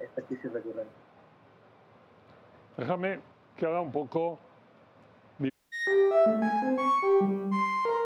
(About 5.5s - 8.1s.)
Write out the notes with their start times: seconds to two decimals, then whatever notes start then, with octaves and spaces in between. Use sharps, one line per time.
5.72 A#6
5.87 G4
6.11 E5
6.26 A3
6.42 G#5
6.62 C4
6.78 C#6
7.02 G4
7.21 G3
7.51 C6
7.85 A#4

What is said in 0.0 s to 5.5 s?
esta crisis recurrente. Déjame que haga un poco mi